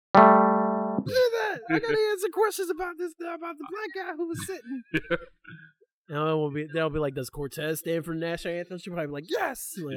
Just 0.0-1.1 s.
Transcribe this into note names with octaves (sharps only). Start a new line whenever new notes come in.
G3 A3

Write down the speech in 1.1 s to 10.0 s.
do that? I gotta answer questions about this about the black guy who was sitting. And I will be they'll be like, Does Cortez stand for the national anthem? She'll probably be like, Yes. I'm like,